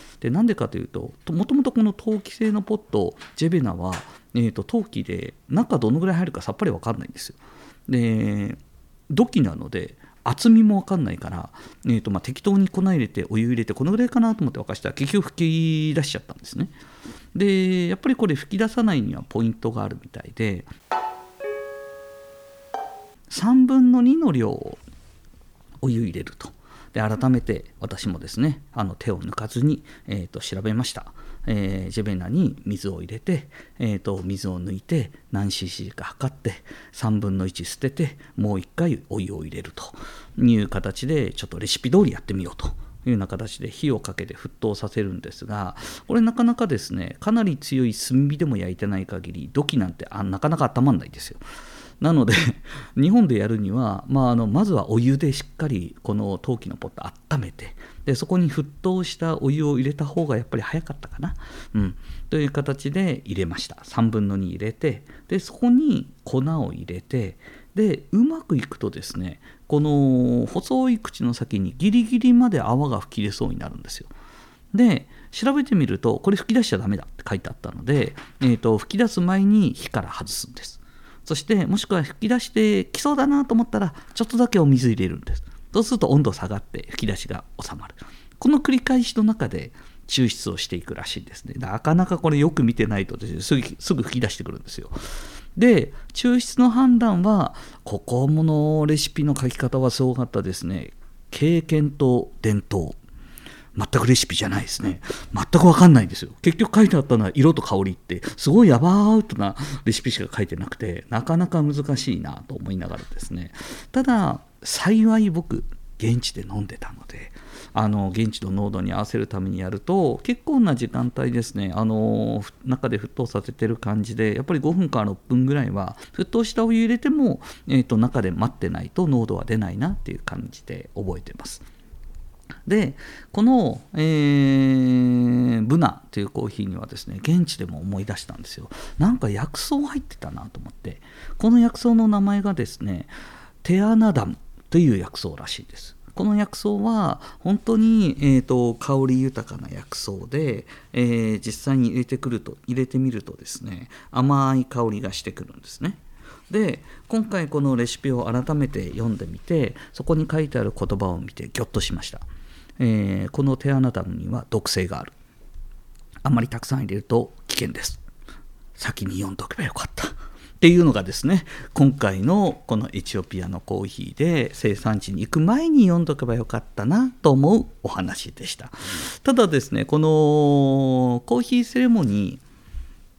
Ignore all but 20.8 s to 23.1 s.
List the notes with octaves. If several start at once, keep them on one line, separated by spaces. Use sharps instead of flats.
F#3 A5 B5
G#4 C#5
G5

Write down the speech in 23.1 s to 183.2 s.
3分の2の量を お湯入れると。で改めて私もですねあの手を抜かずに、えーと、調べました、えー、ジェベナに水を入れて、えーと、水を抜いて何 cc か測って 3分の1捨ててもう1回お湯を入れると いう形でちょっとレシピ通りやってみようというような形で火をかけて沸騰させるんですがこれなかなかですねかなり強い炭火でも焼いてない限り土器なんてあなかなか温まんないですよ。なので日本でやるには、まあ、あのまずはお湯でしっかりこの陶器のポット温めてでそこに沸騰したお湯を入れた方がやっぱり早かったかな、うん、という形で入れました。3分の2入れてでそこに粉を入れて でうまくいくとですねこの細い口の先にギリギリまで泡が吹き出そうになるんですよ。で調べてみるとこれ吹き出しちゃダメだって書いてあったので、えーと、吹き出す前に火から外すんです。そしてもしくは吹き出してきそうだなと思ったらちょっとだけお水入れるんです。そうすると温度下がって吹き出しが収まる。この繰り返しの中で抽出をしていくらしいんですね。なかなかこれよく見てないとですねすぐすぐ吹き出してくるんですよ。で抽出の判断はここものレシピの書き方はすごかったですね。経験と伝統。全くレシピじゃないですね。全く分かんないんですよ。結局書いてあったのは色と香りって、すごいヤバーウトなレシピしか書いてなくて、なかなか難しいなと思いながらですね。ただ、幸い僕、現地で飲んでたので、あの現地の濃度に合わせるためにやると結構な時間帯ですねあの中で沸騰させてる感じでやっぱり5分から6分ぐらいは沸騰したお湯入れても、えーと中で待ってないと濃度は出ないなっていう感じで覚えてます。でこの、えー、ブナというコーヒーにはですね現地でも思い出したんですよ。なんか薬草入ってたなと思って。この薬草の名前がですねテアナダムという薬草らしいです。この薬草は本当に、えーと、香り豊かな薬草で、えー、実際に入れてくると入れてみるとですね甘い香りがしてくるんですね。で今回このレシピを改めて読んでみてそこに書いてある言葉を見てギョッとしました。えー、このテアナダムには毒性がある。あんまりたくさん入れると危険です。先に読んどけばよかった。っていうのがですね今回のこのエチオピアのコーヒーで生産地に行く前に読んどけばよかったなと思うお話でした。ただですねこのコーヒーセレモニー